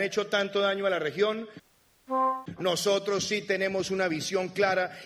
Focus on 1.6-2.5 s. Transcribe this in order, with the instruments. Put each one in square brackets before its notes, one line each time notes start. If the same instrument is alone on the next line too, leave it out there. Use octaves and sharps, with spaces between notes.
[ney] C4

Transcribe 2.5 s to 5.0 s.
nosotros sí tenemos una visión clara